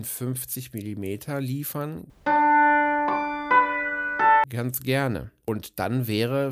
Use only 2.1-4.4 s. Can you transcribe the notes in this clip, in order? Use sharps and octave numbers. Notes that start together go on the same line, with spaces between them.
D4
D6
B4
A4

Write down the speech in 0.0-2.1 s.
50 Millimeter liefern,